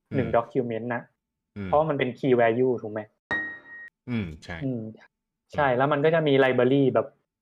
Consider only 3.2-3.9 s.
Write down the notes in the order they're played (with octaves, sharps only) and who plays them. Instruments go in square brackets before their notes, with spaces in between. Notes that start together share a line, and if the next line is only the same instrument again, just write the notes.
[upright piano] A#6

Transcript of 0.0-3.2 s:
หนึ่งอืม document นะ อืมเพราะว่ามันเป็น key value ถูกไหม